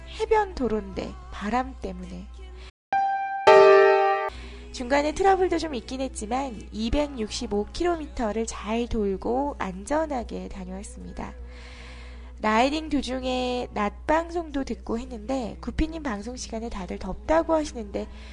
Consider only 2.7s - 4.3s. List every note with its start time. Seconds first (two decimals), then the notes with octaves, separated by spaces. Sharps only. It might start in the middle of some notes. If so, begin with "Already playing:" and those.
2.93 G5
3.47 G4 A4 D#5 G5 A5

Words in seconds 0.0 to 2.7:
해변 도로인데 바람 때문에